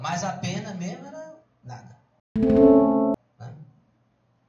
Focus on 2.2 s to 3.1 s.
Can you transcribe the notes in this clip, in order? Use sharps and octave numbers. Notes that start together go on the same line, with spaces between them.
A3
C4
A3
C#4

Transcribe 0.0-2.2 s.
Mas a pena mesmo era nada.